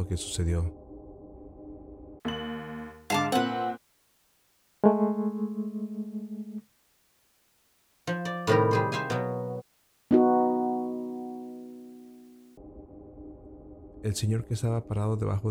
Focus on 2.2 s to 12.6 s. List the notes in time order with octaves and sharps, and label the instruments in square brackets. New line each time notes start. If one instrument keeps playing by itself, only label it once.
[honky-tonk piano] D#2 F#7
[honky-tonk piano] G#2 D3 [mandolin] F5 A5 D6
[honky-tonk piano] A#2 C4 [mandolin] B4 F#5
[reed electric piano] G#3 A3
[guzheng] F3
D5
A2 C3 D#3 G3 A#4
G3 G#4 C5
C5 E5 F5 G#5
B2 F#3
[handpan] B3 D#4 F#4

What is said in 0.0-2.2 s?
lo que sucedió.